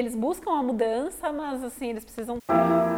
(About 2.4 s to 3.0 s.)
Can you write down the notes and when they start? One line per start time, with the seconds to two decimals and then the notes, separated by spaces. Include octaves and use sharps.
2.49 F2 E3 A#3 E4 F4 G4
2.70 E4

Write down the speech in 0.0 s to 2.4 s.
eles buscam a mudança, mas assim, eles precisam